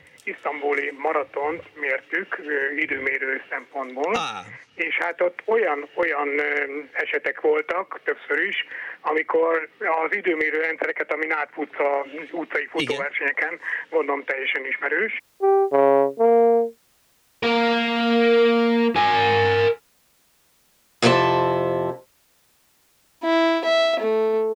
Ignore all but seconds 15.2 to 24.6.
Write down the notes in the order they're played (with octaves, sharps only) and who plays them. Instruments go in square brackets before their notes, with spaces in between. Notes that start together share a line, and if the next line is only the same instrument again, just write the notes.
[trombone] G4
C#3
A#3
[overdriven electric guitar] A#3 A#4
A#4 G#5
[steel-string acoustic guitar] F2 C3 E4 G4 A4 A5
[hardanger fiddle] E4
E5
A3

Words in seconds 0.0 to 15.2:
isztambuli maratont mértük időmérő szempontból, ah. és hát ott olyan, olyan esetek voltak többször is, amikor az időmérő rendszereket, ami átfutsz a utcai futóversenyeken, gondolom teljesen ismerős.